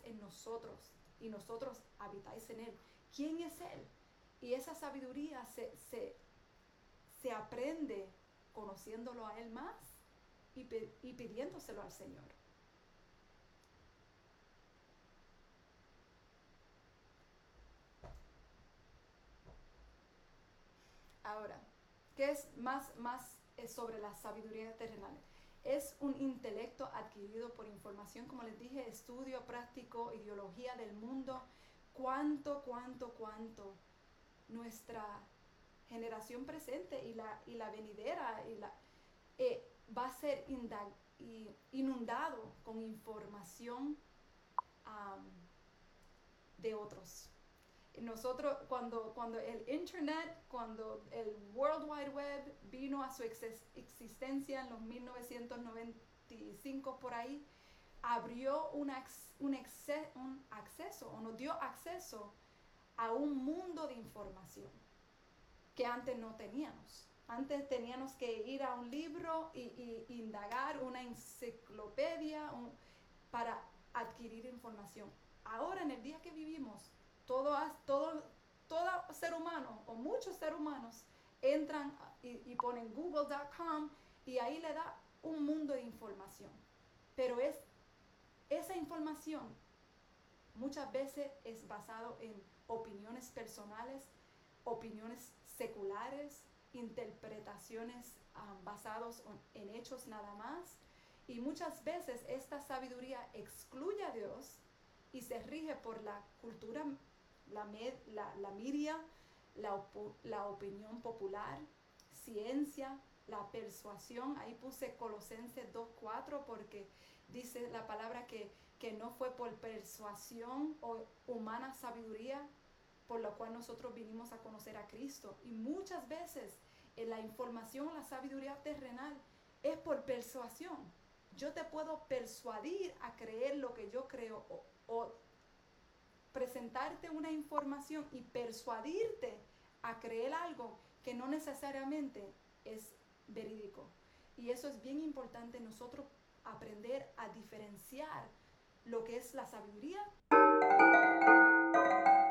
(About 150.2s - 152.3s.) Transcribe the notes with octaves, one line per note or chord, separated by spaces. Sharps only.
D#4 G4 A#4 C#5 A5
F#5
G5
E4 A4 C5 G#5
F5
F#5
G5
E4 A4 C5 F#5
F#4 A4 C#5 F5
F5
F#5
G5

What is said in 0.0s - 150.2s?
en nosotros y nosotros habitáis en Él. ¿Quién es Él? Y esa sabiduría se, se, se aprende conociéndolo a Él más y, pidiéndoselo al Señor. Ahora, ¿qué es más, más sobre la sabiduría terrenal? Es un intelecto adquirido por información, como les dije, estudio práctico, ideología del mundo. ¿Cuánto, cuánto, cuánto nuestra generación presente y la, y la venidera y la, eh, va a ser inundado con información de otros. Nosotros, cuando, cuando el Internet, cuando el World Wide Web vino a su existencia en los 1995 por ahí, abrió un, un, un acceso o nos dio acceso a un mundo de información que antes no teníamos. Antes teníamos que ir a un libro y, indagar una enciclopedia para adquirir información. Ahora, en el día que vivimos, todo, todo, todo ser humano o muchos seres humanos entran y, y ponen google.com y ahí le da un mundo de información. Pero es esa información muchas veces es basado en opiniones personales, opiniones seculares, interpretaciones um, basadas en hechos nada más. Y muchas veces esta sabiduría excluye a Dios y se rige por la cultura, la, la, la media, la, la opinión popular, ciencia, la persuasión. Ahí puse Colosenses 2.4 porque dice la palabra que, que no fue por persuasión o humana sabiduría, por lo cual nosotros vinimos a conocer a Cristo. Y muchas veces en la información, la sabiduría terrenal es por persuasión. Yo te puedo persuadir a creer lo que yo creo o, presentarte una información y persuadirte a creer algo que no necesariamente es verídico. Y eso es bien importante nosotros aprender a diferenciar lo que es la sabiduría